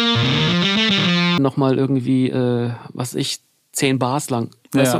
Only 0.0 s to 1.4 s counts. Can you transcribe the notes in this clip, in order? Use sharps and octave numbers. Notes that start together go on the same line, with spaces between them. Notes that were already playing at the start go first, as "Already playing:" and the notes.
Already playing: A#3
A#2
C3
D3
D#3
F3
G3
A3
G3
D#3
F3